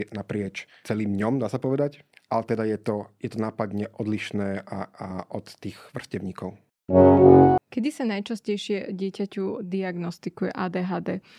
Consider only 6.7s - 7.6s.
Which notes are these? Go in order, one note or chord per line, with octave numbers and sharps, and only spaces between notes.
F#2 C#3 F#3 C#4
F#1 F#2 C#3 F#4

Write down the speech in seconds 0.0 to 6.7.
naprieč celým dňom, dá sa povedať ale teda je to, je to nápadne odlišné a, a od tých vrstevníkov.